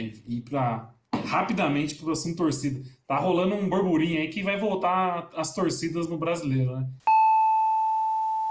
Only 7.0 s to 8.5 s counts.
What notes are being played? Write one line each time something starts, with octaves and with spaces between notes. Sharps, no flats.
A5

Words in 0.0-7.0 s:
e ir para rapidamente pro assunto torcida. Tá rolando um burburinho aí que vai voltar as torcidas no brasileiro, né?